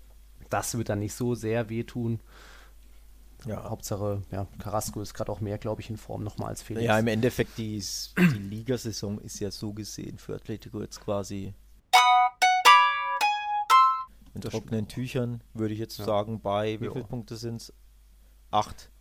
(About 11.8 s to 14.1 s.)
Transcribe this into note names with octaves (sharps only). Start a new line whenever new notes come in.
F#5 B5 D6 D#6
F#5
C#5 B5 D6
G#5
C6 E6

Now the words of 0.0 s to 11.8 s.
das wird dann nicht so sehr wehtun. Ja. Hauptsache, ja, Carrasco ist gerade auch mehr, glaube ich, in Form nochmal als Felix. Ja, im Endeffekt, die, die Ligasaison ist ja so gesehen für Atletico jetzt quasi